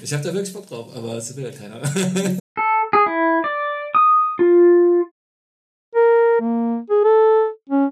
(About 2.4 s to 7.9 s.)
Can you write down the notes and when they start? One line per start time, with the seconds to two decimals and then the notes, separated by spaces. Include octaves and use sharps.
2.57 A4
2.93 G#4
3.06 E4
3.44 D5
3.95 D#6
4.39 F4
5.95 A#4
6.41 A#3
6.90 G#4
7.04 A4
7.70 C#4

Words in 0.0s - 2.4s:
Ich habe da wirklich Bock drauf, aber es will halt keiner.